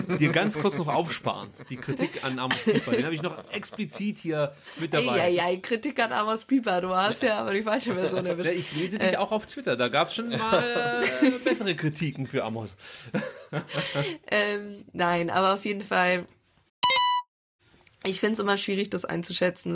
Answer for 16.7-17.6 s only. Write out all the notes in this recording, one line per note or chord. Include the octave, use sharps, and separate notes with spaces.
B5
C5
B5